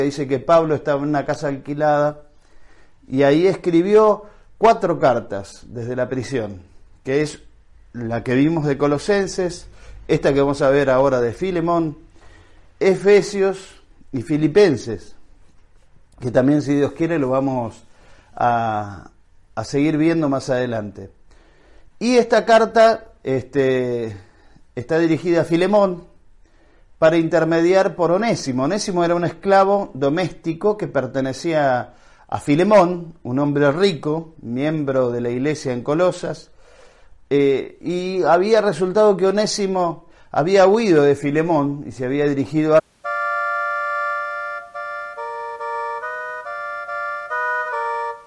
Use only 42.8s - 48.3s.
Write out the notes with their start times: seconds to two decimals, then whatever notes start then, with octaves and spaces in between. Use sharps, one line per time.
43.05 D5 F5
44.74 D5 F5
45.17 A#4 D5
45.59 A#4 D5
46.02 B4 D#5
46.45 D5 F5
46.88 D5 F5
47.30 B4 D#5
47.66 B4
47.72 A#4 D5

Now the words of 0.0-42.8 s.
dice que Pablo estaba en una casa alquilada y ahí escribió cuatro cartas desde la prisión, que es la que vimos de Colosenses, esta que vamos a ver ahora de Filemón, Efesios y Filipenses, que también si Dios quiere lo vamos a, seguir viendo más adelante. Y esta carta este, está dirigida a Filemón para intermediar por Onésimo. Onésimo era un esclavo doméstico que pertenecía a Filemón, un hombre rico, miembro de la iglesia en Colosas, eh, y había resultado que Onésimo había huido de Filemón y se había dirigido a